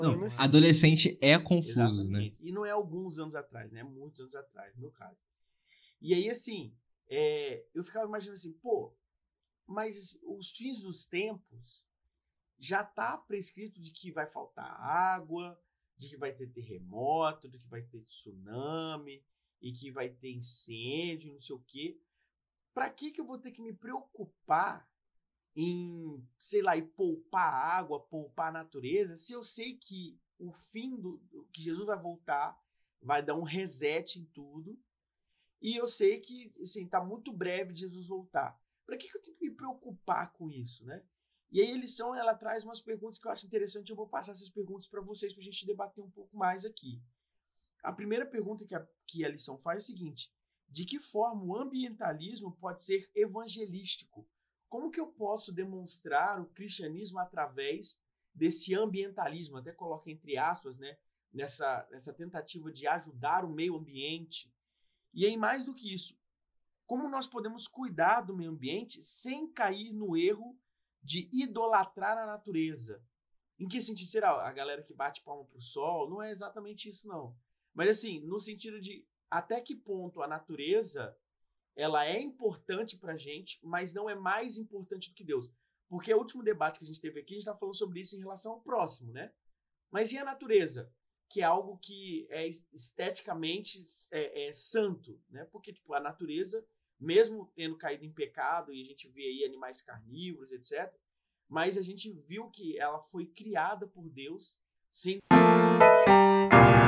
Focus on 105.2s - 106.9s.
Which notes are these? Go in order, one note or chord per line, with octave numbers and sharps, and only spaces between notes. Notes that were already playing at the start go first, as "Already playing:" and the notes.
F3 A3 A#3
A4 B4 D#5 E5
G3 G5 A#5
D1 C2 A#2 F4 C7